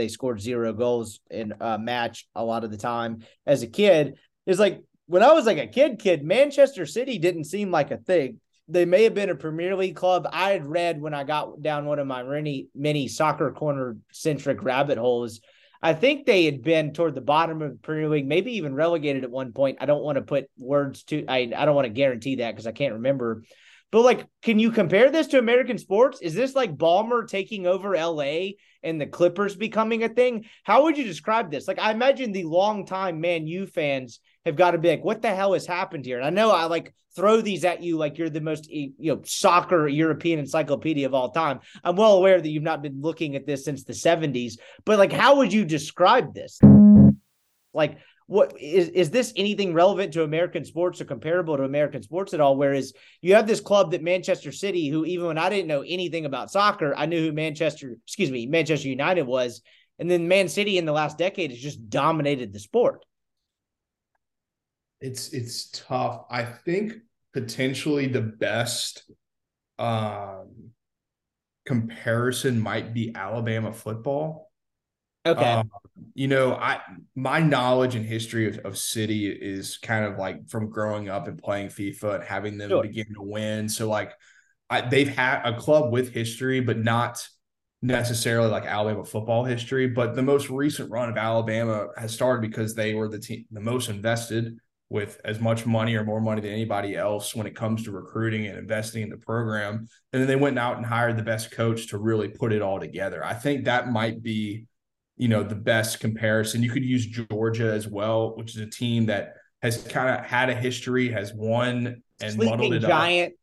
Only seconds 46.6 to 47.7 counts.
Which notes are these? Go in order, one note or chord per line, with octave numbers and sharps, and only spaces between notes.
F#2 C#3 G#3
F#2 C#3